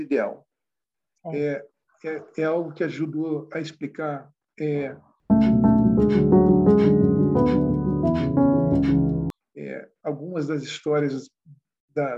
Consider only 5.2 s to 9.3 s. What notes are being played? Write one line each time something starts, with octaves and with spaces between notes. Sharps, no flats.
C#2 A3
F#3
B2
C#2 A3
B2 F#3
D2 G#3
D3 F#3
D2 F#3
D3 F#3
F#2 G#3
D3 F#3
F#2
D3 F#3
D2 B3
D3 F#3
D2
D3 F#3
E2 E4
C#3 E3
E2 C#4
C#3 E3
C#2
C#3 E3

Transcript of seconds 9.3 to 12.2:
é, algumas das histórias da,